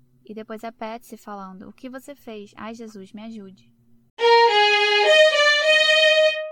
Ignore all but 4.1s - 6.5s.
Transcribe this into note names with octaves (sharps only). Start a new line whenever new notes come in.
A#4
G#4
D#5
D5
D#5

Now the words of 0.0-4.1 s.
E depois a Patsy falando: O que você fez? Ai, Jesus, me ajude.